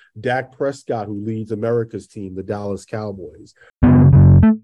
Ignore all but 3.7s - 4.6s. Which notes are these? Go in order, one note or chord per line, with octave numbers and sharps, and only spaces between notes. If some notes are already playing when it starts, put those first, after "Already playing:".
F#2 C#3 B3
F#2 C#3
A3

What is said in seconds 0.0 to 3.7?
Dak Prescott, who leads America's team, the Dallas Cowboys.